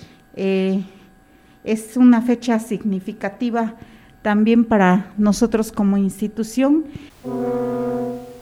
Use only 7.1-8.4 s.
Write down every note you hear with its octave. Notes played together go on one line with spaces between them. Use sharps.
C3 A#3 B3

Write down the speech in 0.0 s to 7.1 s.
Eh, es una fecha significativa también para nosotros como institución